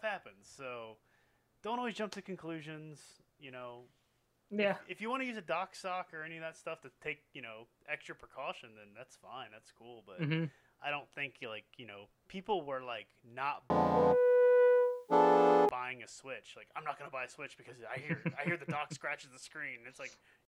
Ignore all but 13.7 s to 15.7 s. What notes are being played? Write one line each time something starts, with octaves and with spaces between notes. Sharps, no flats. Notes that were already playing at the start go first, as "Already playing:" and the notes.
Already playing: F2 D3 F3 G#3 B3
B4
F3 B3 D4 G#4 A4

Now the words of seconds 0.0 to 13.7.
happens. So don't always jump to conclusions. You know Yeah, if you want to use a dock sock or any of that stuff to take you know extra precaution, then that's fine. That's cool. But hmm I don't think like you know people were like not